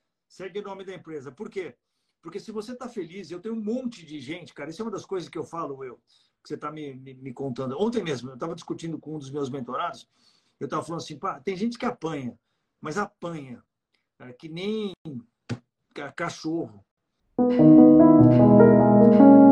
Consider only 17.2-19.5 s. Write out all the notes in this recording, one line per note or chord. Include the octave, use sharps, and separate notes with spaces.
B3
D#3
B3
E4
B2
G#3
A#4
G#3
A#3
C#4